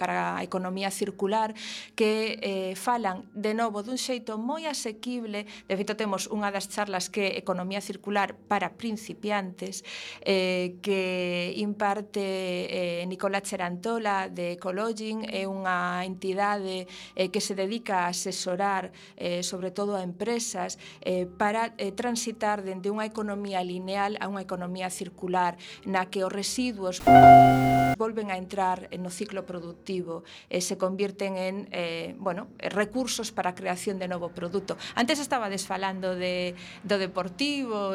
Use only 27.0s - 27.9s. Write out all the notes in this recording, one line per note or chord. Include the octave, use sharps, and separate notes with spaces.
C3 F5
F#5
F5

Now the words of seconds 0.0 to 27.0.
cara a economía circular que eh, falan de novo dun xeito moi asequible de feito temos unha das charlas que economía circular para principiantes eh, que eh, imparte eh, Nicola Cerantola de Ecologing, é unha entidade eh, que se dedica a asesorar eh, sobre todo a empresas eh, para eh, transitar dende unha economía lineal a unha economía circular na que os residuos